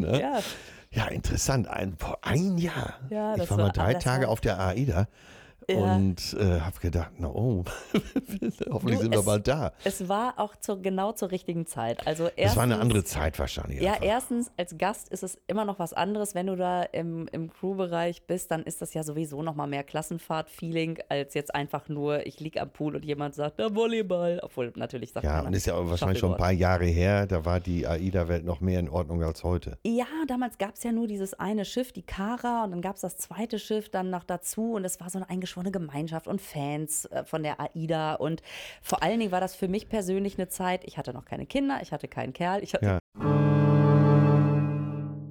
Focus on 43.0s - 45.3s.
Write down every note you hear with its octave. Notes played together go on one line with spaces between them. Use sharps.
G#2 D3